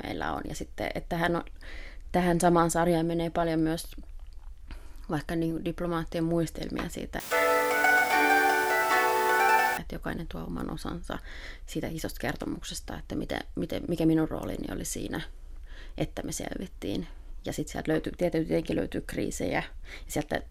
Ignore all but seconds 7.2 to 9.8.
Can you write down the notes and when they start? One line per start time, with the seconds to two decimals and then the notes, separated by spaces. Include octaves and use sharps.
7.31 B3 D4 A4 E5
7.71 F#5
7.84 F#5
7.98 F#5
8.10 D4 F#4 A4 G5
8.30 G5
8.49 F#5
8.70 E5
8.90 B3 F#4 A4
9.29 F#5
9.40 G5
9.49 A5
9.59 F#5